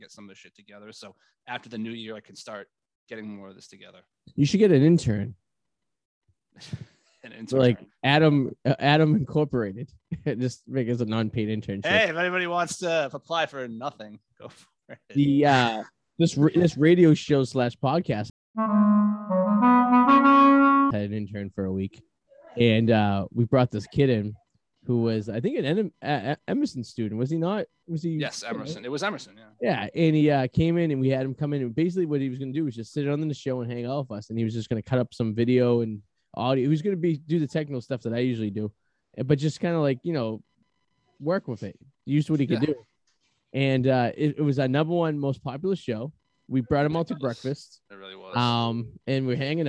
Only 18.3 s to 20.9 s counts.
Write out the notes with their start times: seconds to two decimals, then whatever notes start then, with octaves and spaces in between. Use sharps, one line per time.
18.57 A3
18.67 G#3
19.29 F#3
19.45 G#3
19.60 B3
19.91 B3
20.07 C#4
20.22 C#4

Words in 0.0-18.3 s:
get some of this shit together. So after the new year, I can start getting more of this together. You should get an intern, And So, like Adam uh, Adam Incorporated. Just make it as a non-paid internship. hey, if anybody wants to apply for nothing, go for it. the uh this this radio show slash podcast